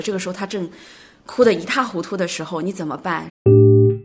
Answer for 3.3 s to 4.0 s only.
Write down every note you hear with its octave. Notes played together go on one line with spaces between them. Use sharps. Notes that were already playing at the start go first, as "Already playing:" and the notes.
A2 A3 D4 G4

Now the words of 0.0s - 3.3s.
这个时候他正哭得一塌糊涂的时候，你怎么办？